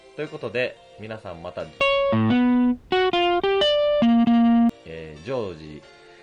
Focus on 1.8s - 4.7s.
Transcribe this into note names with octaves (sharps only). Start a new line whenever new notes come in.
C#5
A2
B3
F#4
F4
G4
D5
A#3
A#3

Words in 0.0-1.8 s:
ということで、皆さんまた、